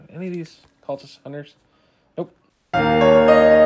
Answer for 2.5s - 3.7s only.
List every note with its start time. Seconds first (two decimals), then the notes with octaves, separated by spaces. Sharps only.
2.74 D#2 D#3 A#3 F5
3.01 C#5
3.28 D#5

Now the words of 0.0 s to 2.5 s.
Any of these cultist hunters? Nope.